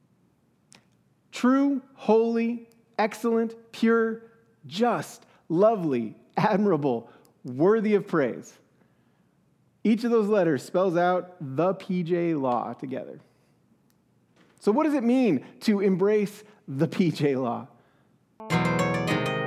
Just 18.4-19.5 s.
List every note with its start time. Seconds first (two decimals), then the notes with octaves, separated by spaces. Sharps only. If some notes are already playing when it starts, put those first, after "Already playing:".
Already playing: A3
18.50 E2 B2 F#3 C5
18.65 C5
18.79 C#5
18.94 D5
19.07 C3 D#3 G#3 D#5
19.26 D#5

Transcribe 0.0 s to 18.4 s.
True, holy, excellent, pure, just, lovely, admirable, worthy of praise. Each of those letters spells out the PJ Law together. So, what does it mean to embrace the PJ Law?